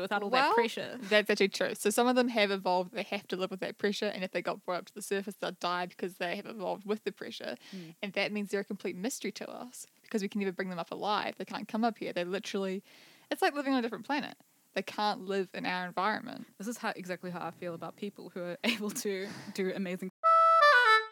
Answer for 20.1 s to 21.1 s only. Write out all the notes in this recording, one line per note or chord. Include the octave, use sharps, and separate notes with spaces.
E5
D5
B4
A4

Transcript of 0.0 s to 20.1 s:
without all that pressure? That's actually true. So some of them have evolved, they have to live with that pressure, and if they got brought up to the surface, they'll die because they have evolved with the pressure. Hmm. And that means they're a complete mystery to us because we can never bring them up alive. They can't come up here. They're literally, it's like living on a different planet. They can't live in our environment. This is how exactly how I feel about people who are able to do amazing